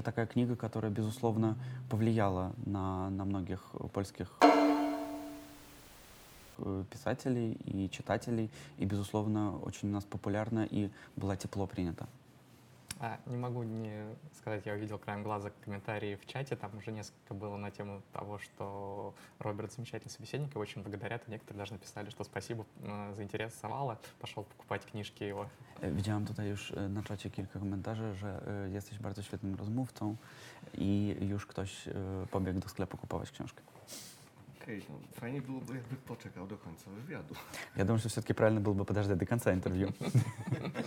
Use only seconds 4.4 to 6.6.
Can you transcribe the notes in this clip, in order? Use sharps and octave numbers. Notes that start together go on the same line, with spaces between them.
A3 D4 F5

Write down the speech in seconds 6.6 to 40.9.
э, писателей и читателей. И, безусловно, очень у нас популярна и была тепло принята. А, не могу не сказать, я увидел краем глаза комментарии в чате, там уже несколько было на тему того, что Роберт замечательный собеседник, его очень благодарят, и некоторые даже написали, что спасибо, э, zainteresowała, пошел покупать книжки его. Widziałam tutaj już na czacie kilka komentarzy, że jesteś bardzo świetnym rozmówcą i już ktoś pobiegł do sklepu kupować książkę. Okej, no, fajnie byłoby, jakby poczekał do końca wywiadu. Я думаю, что все-таки правильно было бы подождать до конца интервью,